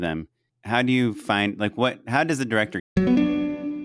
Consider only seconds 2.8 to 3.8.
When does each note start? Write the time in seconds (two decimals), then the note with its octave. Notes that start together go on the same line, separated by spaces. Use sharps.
2.97 F#3
3.07 B3
3.17 D4